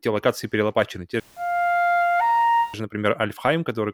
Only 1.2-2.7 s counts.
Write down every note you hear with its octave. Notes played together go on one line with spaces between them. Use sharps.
F5
A#5